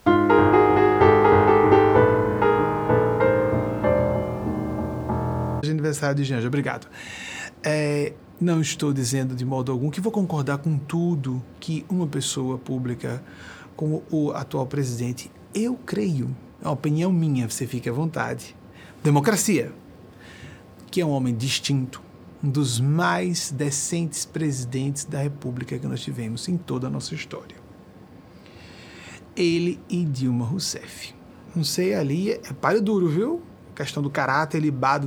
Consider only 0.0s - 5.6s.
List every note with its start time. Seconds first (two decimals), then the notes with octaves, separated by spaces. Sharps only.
0.06 G#2 F4
0.30 G#4 A#4
0.38 G#1
0.53 F#4 G#4
0.69 G#1
0.76 F#4 G#4
1.00 G#1 G4 A4
1.24 G#4 A#4
1.31 G#1
1.47 G4 A4
1.63 G#2
1.72 G4 A4
1.94 A#1 A4 B4
2.26 G#2
2.42 G#4 A#4
2.58 D#3
2.89 A#1 A4 B4
3.20 G#2 A#4 C5
3.52 A#1
3.84 E1 C5 D5
4.15 E1
4.46 D#2
4.78 E1
5.09 E1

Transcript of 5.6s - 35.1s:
de aniversário de Janja. Obrigado. É, não estou dizendo de modo algum que vou concordar com tudo que uma pessoa pública, como o atual presidente, eu creio, é uma opinião minha, você fique à vontade. Democracia, que é um homem distinto, um dos mais decentes presidentes da República que nós tivemos em toda a nossa história. Ele e Dilma Rousseff. Não sei, ali é, páreo duro, viu? A questão do caráter libado